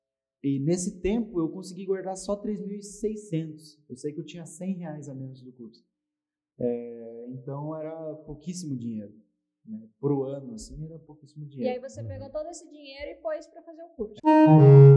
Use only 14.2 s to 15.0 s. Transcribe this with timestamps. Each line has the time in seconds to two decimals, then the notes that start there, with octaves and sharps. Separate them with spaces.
14.26 D#4
14.47 D#3
14.58 C#3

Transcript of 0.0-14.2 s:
E nesse tempo eu consegui guardar só 3.600. Eu sei que eu tinha 100 reais a menos do curso. É, então era pouquíssimo dinheiro. Né? Pro ano, assim, era pouquíssimo E dinheiro. aí você pegou todo esse dinheiro e pôs para fazer o curso.